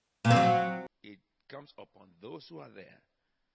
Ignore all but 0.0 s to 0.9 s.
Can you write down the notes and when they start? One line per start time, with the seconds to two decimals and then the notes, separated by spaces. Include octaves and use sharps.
0.25 A#2
0.30 C4
0.36 F#3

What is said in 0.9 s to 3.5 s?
it comes upon those who are there.